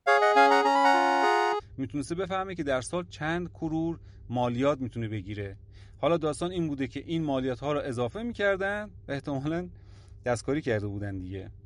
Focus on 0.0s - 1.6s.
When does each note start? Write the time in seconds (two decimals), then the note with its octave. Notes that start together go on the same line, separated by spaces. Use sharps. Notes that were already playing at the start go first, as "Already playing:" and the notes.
0.07 G#4 C#5 F5
0.21 D#5 F#5
0.36 C#4 F5 G#5
0.51 F#5 A#5
0.65 C#4 A#5
0.75 B5
0.84 F#5 A#5
0.94 F4
1.23 G#4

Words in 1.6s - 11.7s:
می‌تونسته بفهمه که در سال چند کرور مالیات می‌تونه بگیره. حالا داستان این بوده که این مالیات ها رو اضافه می‌کردن و احتمالا دستکاری کرده بودن دیگه.